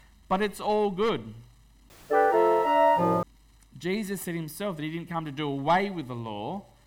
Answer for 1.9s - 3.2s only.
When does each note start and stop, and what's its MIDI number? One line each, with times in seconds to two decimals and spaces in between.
2.11 2.27 62
2.11 2.27 67
2.11 2.27 69
2.11 2.27 71
2.32 2.59 53
2.32 2.59 57
2.32 2.59 65
2.32 2.59 69
2.32 2.59 76
2.32 2.59 82
2.64 2.92 62
2.64 2.92 76
2.64 2.92 82
2.98 3.19 36
2.98 3.19 42
2.98 3.19 45
2.98 3.19 53